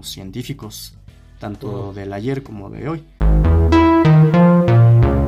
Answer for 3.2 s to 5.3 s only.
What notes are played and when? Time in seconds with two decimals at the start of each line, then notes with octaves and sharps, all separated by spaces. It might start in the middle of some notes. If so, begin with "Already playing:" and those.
3.21 G#1
3.44 E2
3.72 E4
4.05 D#3
4.34 F3
4.68 A#2
5.02 C#2